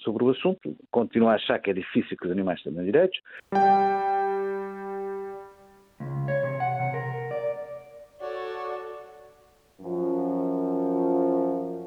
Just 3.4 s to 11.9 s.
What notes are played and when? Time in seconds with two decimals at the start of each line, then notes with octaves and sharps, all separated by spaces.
3.52 G3 G5
6.00 C#2
6.28 C#5
6.43 C3
6.60 F#5
6.80 C3
6.94 A#4
7.31 D5
8.20 F#4 A4 C#5 D5
9.81 F#2 F3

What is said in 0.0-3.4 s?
sobre o assunto, continuo a achar que é difícil que os animais tenham direitos,